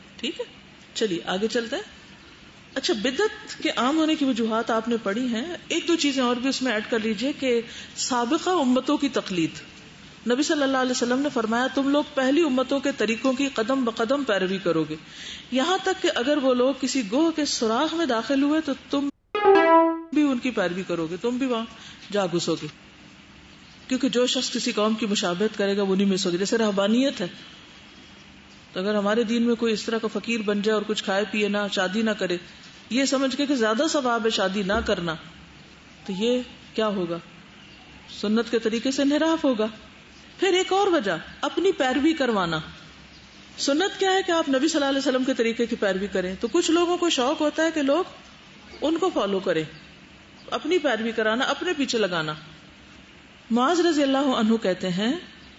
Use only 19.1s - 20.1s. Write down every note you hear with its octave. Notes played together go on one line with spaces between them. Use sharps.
G#4
G4
E4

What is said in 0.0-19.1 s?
ٹھیک ہے؟ چلیے، آگے چلتے ہیں۔ اچھا بدت کے عام ہونے کی وجوہات آپ نے پڑھی ہیں۔ ایک دو چیزیں اور بھی اس میں ایڈ کر لیجیے کہ سابقہ امتوں کی تقلید۔ نبی صلی اللہ علیہ وسلم نے فرمایا، تم لوگ پہلی امتوں کے طریقوں کی قدم بقدم پیروی کرو گے۔ یہاں تک کہ اگر وہ لوگ کسی گوہ کے سوراخ میں داخل ہوئے، تو تم